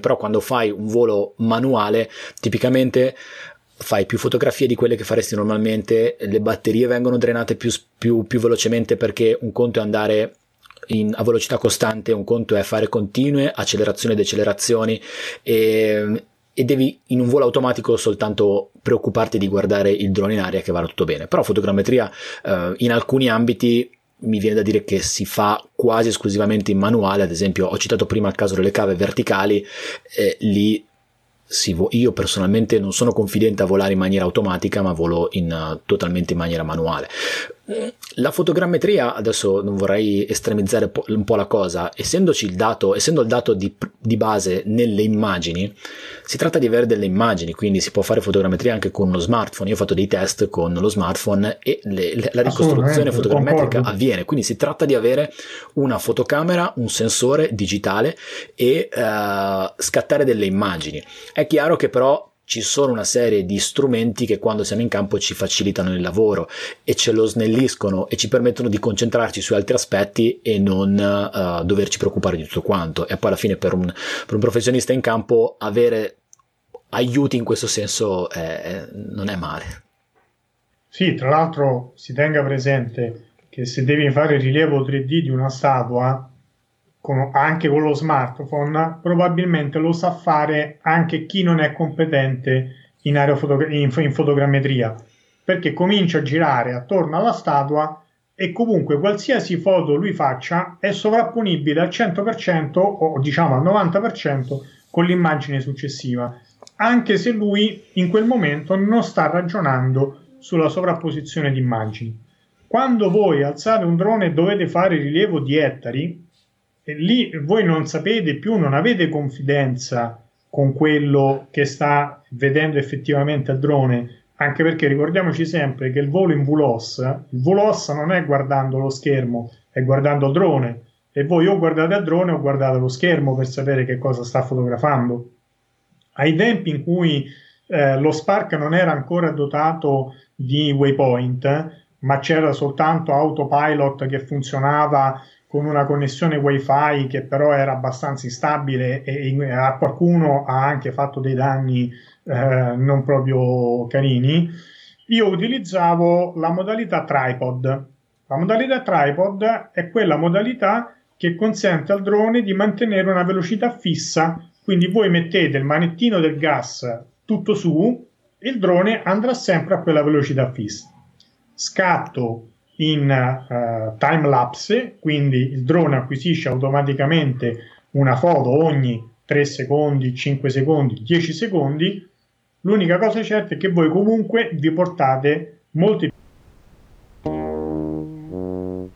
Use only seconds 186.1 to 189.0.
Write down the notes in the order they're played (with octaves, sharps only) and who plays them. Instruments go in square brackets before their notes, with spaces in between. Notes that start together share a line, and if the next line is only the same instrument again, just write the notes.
[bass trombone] D#2 [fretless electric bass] D#3
[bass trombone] F#2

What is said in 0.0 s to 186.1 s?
però quando fai un volo manuale, tipicamente fai più fotografie di quelle che faresti normalmente, le batterie vengono drenate più, più, più velocemente perché un conto è andare in, a velocità costante, un conto è fare continue accelerazioni e decelerazioni e, e devi in un volo automatico soltanto preoccuparti di guardare il drone in aria che va tutto bene. Però fotogrammetria eh, in alcuni ambiti mi viene da dire che si fa quasi esclusivamente in manuale, ad esempio ho citato prima il caso delle cave verticali, eh, lì vo- io personalmente non sono confidente a volare in maniera automatica, ma volo in, uh, totalmente in maniera manuale. La fotogrammetria, adesso non vorrei estremizzare un po' la cosa, essendoci il dato, essendo il dato di, di, base nelle immagini, si tratta di avere delle immagini, quindi si può fare fotogrammetria anche con uno smartphone. Io ho fatto dei test con lo smartphone e le, le, la ricostruzione fotogrammetrica concordo. avviene, quindi si tratta di avere una fotocamera, un sensore digitale e uh, scattare delle immagini. È chiaro che però ci sono una serie di strumenti che quando siamo in campo ci facilitano il lavoro e ce lo snelliscono e ci permettono di concentrarci su altri aspetti e non uh, doverci preoccupare di tutto quanto. E poi alla fine per un, per un professionista in campo avere aiuti in questo senso è, non è male. Sì, tra l'altro si tenga presente che se devi fare il rilievo 3D di una statua, con, anche con lo smartphone, probabilmente lo sa fare anche chi non è competente in, in, in fotogrammetria, perché comincia a girare attorno alla statua e comunque qualsiasi foto lui faccia è sovrapponibile al 100% o diciamo al 90% con l'immagine successiva, anche se lui in quel momento non sta ragionando sulla sovrapposizione di immagini. Quando voi alzate un drone e dovete fare rilievo di ettari, e lì voi non sapete più, non avete confidenza con quello che sta vedendo effettivamente il drone, anche perché ricordiamoci sempre che il volo in VLOS, il VLOS non è guardando lo schermo, è guardando il drone e voi o guardate il drone o guardate lo schermo per sapere che cosa sta fotografando. Ai tempi in cui eh, lo Spark non era ancora dotato di waypoint, ma c'era soltanto autopilot che funzionava con una connessione wifi che però era abbastanza instabile e, e a qualcuno ha anche fatto dei danni eh, non proprio carini, io utilizzavo la modalità tripod. La modalità tripod è quella modalità che consente al drone di mantenere una velocità fissa, quindi voi mettete il manettino del gas tutto su e il drone andrà sempre a quella velocità fissa. Scatto in uh, time lapse, quindi il drone acquisisce automaticamente una foto ogni 3 secondi, 5 secondi, 10 secondi. L'unica cosa certa è che voi comunque vi portate molte